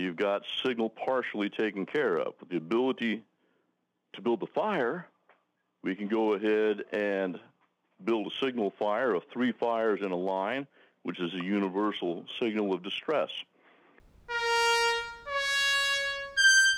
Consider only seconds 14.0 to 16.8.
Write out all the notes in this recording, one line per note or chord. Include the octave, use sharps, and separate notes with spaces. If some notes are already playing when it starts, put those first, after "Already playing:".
A#4
C#5
G6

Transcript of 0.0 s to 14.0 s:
you've got signal partially taken care of. With the ability to build the fire, we can go ahead and build a signal fire of three fires in a line, which is a universal signal of distress.